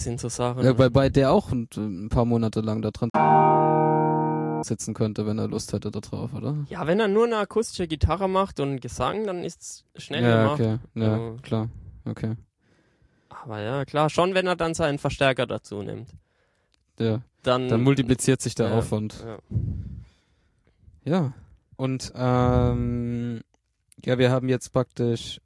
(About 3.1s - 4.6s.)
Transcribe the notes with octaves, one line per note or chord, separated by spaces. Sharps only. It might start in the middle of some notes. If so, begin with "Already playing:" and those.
A#2 D#3 A#4